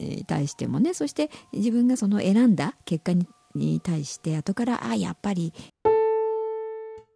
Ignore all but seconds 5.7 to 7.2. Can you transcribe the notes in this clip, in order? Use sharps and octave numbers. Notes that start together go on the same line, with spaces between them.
A4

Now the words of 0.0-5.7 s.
対してもねそして自分がその選んだ結果に対して後からあやっぱり